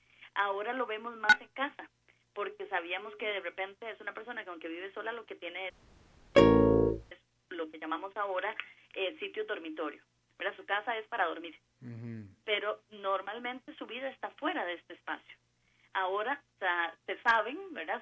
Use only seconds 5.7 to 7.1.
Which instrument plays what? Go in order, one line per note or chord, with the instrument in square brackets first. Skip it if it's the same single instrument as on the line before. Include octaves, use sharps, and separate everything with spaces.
[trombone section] A1 [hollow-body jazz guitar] A#4 C#5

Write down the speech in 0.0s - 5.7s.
Ahora lo vemos más en casa, porque sabíamos que de repente es una persona que aunque vive sola lo que tiene